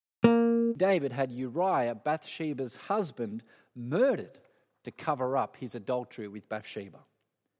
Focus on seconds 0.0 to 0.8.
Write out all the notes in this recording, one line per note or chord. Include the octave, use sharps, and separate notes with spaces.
A#3